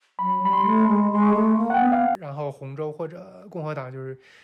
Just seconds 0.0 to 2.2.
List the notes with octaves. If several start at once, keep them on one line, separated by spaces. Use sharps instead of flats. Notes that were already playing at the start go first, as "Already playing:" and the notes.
F#3 B5
G3 B5
C6
A3
G#3
G#3 C6
C#6
A3
A#3
F#5
G5
B3
F5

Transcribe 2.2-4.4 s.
然后红州或者共和党就是